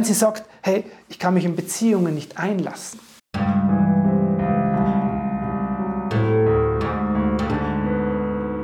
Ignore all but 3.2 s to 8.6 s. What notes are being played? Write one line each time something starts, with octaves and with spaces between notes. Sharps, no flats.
C#2 G2
E3
C3
C#2
C2
C2
C2
F#3
A2 C3
D2
D2 G#2
D2
G2
G#2 D3
B3